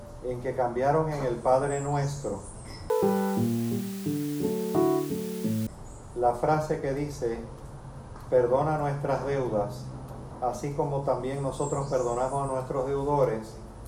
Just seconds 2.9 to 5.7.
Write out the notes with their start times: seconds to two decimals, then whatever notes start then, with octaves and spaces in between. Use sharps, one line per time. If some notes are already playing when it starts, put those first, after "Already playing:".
Already playing: A4 B4
3.02 G3
3.37 A#2
3.71 G3
4.06 D3
4.40 F#3 A3
4.74 D3 E4 F#4
5.10 F#3 A3
5.44 A2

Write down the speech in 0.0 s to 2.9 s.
en que cambiaron en el Padre Nuestro